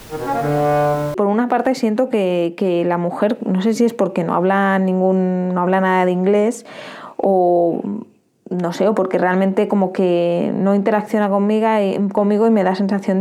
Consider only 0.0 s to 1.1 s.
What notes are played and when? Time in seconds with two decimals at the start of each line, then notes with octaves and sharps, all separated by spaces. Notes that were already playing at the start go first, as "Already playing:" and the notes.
0.10 D#3
0.18 B2
0.26 C#4
0.33 A#3
0.41 D3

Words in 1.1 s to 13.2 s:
por una parte siento que, que la mujer, no sé si es porque no habla ningún, no habla nada de inglés o no sé, o porque realmente como que no interacciona conmigo y, conmigo y me da sensación